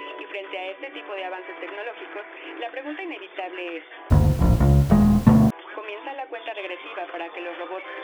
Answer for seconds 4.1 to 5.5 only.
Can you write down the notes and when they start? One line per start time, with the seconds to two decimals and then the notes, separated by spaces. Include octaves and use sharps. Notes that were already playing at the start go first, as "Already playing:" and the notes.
4.11 F#1 D2
4.39 D1 A#1
4.60 C#2
4.90 D#1 G#3
5.27 D2 B2 A3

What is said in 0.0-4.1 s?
Y frente a este tipo de avances tecnológicos, la pregunta inevitable es,